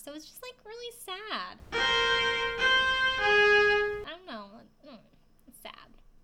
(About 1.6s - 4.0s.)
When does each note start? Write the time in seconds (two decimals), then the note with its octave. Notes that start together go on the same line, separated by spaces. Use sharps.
1.73 A#4 C5
2.59 C5
3.20 G#4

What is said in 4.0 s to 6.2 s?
I don't know. It's sad.